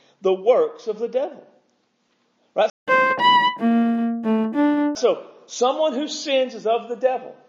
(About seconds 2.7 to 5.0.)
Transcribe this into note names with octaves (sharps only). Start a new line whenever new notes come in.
C5
B5
A#3
A3
D4